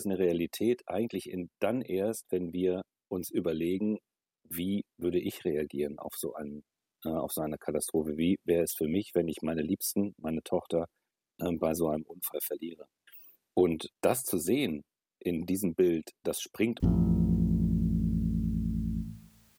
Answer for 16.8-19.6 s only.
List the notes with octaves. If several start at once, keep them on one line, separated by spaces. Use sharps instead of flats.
A1 F2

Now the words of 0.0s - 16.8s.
eine Realität eigentlich in, dann erst, wenn wir uns überlegen, wie würde ich reagieren auf so, einen, äh, auf so eine Katastrophe? Wie wäre es für mich, wenn ich meine Liebsten, meine Tochter äh, bei so einem Unfall verliere? Und das zu sehen in diesem Bild, das springt